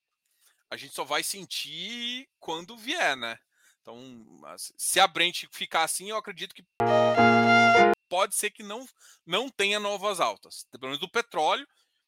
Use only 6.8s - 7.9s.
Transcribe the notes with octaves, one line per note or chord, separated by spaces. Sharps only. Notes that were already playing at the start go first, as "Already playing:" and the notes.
Already playing: A#2 A#3 G#4
D#5
A#2 A#3 G#4 F5
F5
G#3 F4 A#4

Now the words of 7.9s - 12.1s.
pode ser que não, não tenha novas altas. Pelo menos do petróleo,